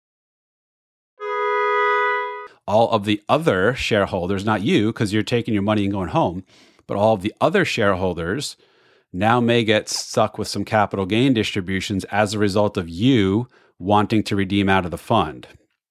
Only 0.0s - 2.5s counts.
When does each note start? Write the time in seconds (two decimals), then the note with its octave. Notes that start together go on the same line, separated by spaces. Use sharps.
1.21 G#4 B4